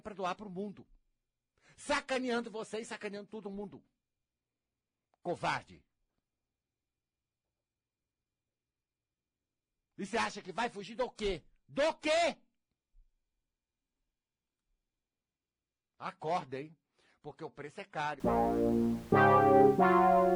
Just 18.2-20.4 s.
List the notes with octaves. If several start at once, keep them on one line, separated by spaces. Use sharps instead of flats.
A#1 A#2
G#2 C#3 G4
F#3 F4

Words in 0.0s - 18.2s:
para doar para o mundo. Sacaneando você e sacaneando todo mundo. Covarde. E você acha que vai fugir do quê? Do quê? Acorda, hein? Porque o preço é caro.